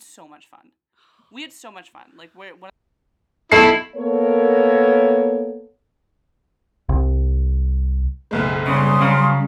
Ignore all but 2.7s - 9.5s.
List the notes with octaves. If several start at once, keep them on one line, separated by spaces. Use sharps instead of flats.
B1 E4 A4 C7
A#3 B3 A4 A#4 C#5
C2
F#1 B1 G#3
C#3 G3 C#4 C6 D#6
C#3 F#3 F5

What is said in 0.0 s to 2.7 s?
so much fun we had so much fun like one